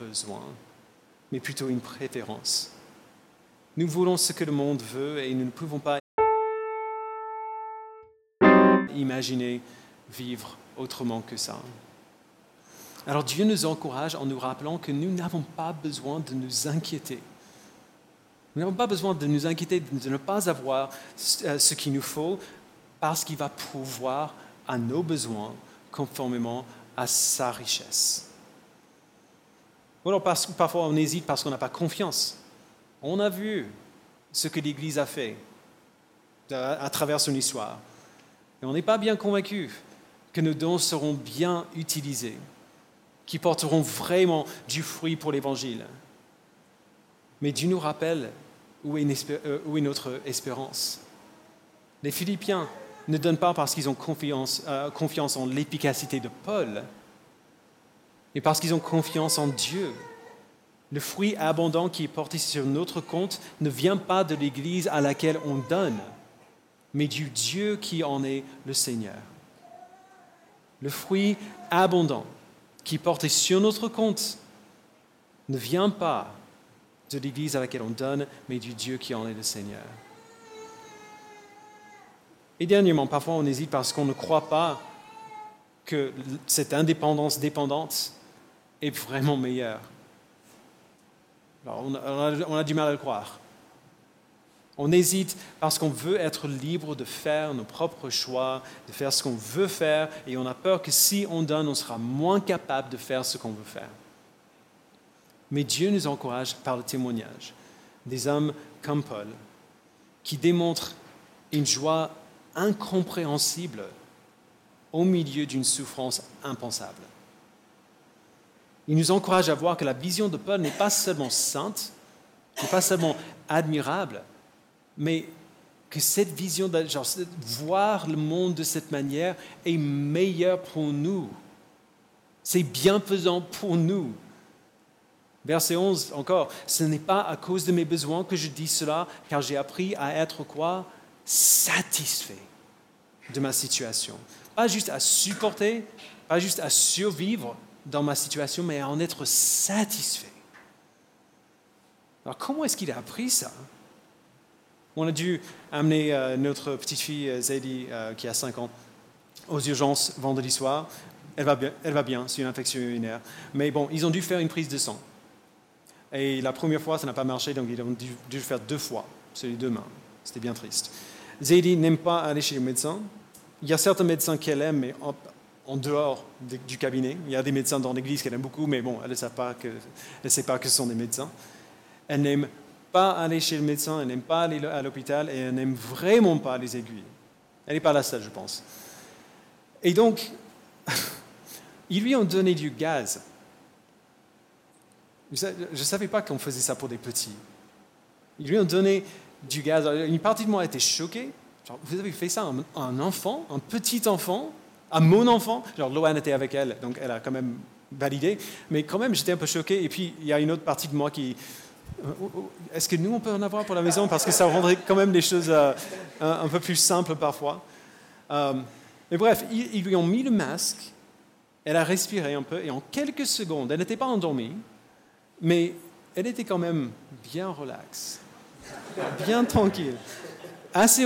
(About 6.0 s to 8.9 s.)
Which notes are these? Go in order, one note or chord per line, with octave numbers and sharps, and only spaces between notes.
A4
F#3 G3 C4 D#4 A6 C7